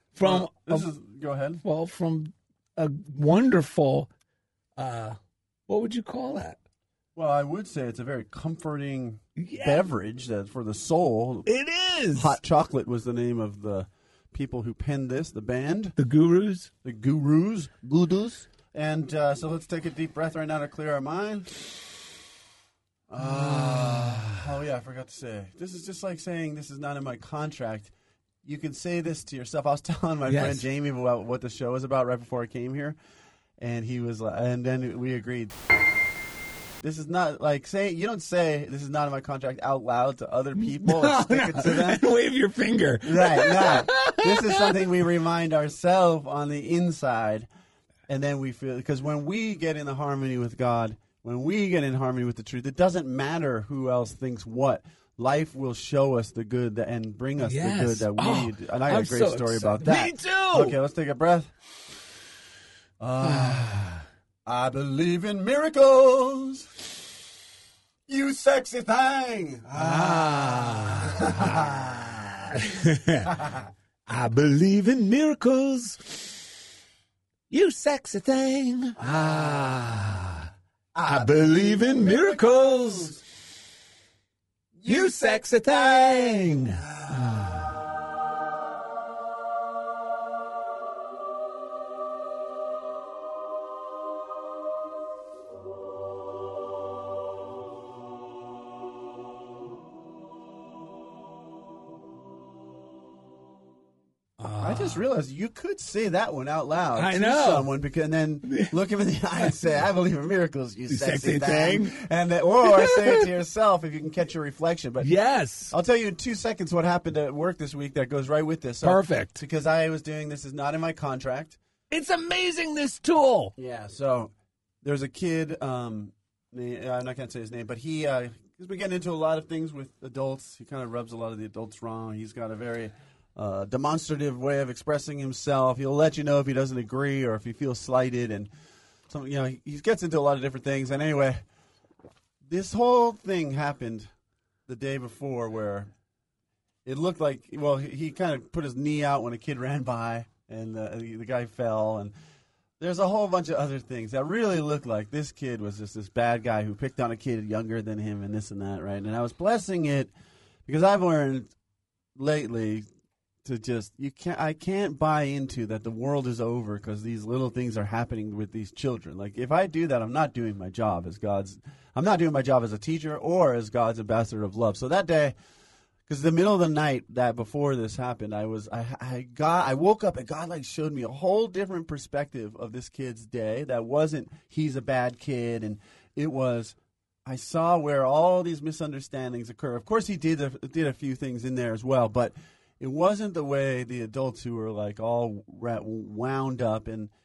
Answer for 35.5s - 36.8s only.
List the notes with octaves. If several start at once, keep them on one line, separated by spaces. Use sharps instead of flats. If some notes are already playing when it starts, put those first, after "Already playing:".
C7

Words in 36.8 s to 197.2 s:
This is not like saying you don't say this is not in my contract out loud to other people stick it to them. Wave your finger. Right, no. this is something we remind ourselves on the inside, and then we feel because when we get in the harmony with God, when we get in harmony with the truth, it doesn't matter who else thinks what. Life will show us the good that, and bring us Yes. the good that we Oh, need. And I got I'm a great so story excited. about that. Me too. Okay, let's take a breath. Ah, I believe in miracles. You sexy thing. Ah. I believe in miracles. You sexy thing. Ah. I believe in miracles. You sexy thing. Just realized you could say that one out loud I to know. someone because and then look him in the eye and say, "I believe in miracles, you, sexy sexy, thing." thing. And then, or say it to yourself if you can catch your reflection. But Yes. I'll tell you in two seconds what happened at work this week that goes right with this. So- Perfect. Because I was doing this is not in my contract. It's amazing, this tool. Yeah. So there's a kid. Um, I'm not going to say his name, but he uh, he's been getting into a lot of things with adults. He kind of rubs a lot of the adults wrong. He's got a very demonstrative way of expressing himself. He'll let you know if he doesn't agree or if he feels slighted, and some, you know he, he gets into a lot of different things. And anyway, this whole thing happened the day before where it looked like well he, he kind of put his knee out when a kid ran by and uh, the, the guy fell and there's a whole bunch of other things that really looked like this kid was just this bad guy who picked on a kid younger than him and this and that right and i was blessing it because i've learned lately to just you can't i can't buy into that the world is over because these little things are happening with these children like if i do that i'm not doing my job as god's i'm not doing my job as a teacher or as god's ambassador of love so that day because the middle of the night that before this happened, I was I, I got I woke up and God like showed me a whole different perspective of this kid's day. That wasn't he's a bad kid, and it was I saw where all these misunderstandings occur. Of course, he did a, did a few things in there as well, but it wasn't the way the adults who were like all wound up and